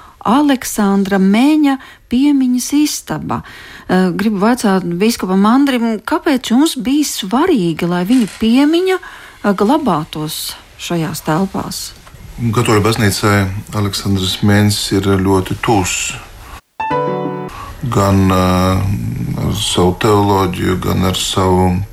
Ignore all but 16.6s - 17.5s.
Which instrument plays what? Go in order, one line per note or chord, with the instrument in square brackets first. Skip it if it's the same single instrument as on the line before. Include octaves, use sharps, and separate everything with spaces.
[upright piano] A5
D3 B4 B5
F#3
D3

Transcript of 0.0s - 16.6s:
Aleksandra Meņa piemiņas istaba. Eh, gribu vaicāt biskupam Andrim, kāpēc jums bija svarīgi, lai viņa piemiņa eh, glabātos šajās telpās? Katoļu baznīcai Aleksandrs Mēnesis ir ļoti tūs.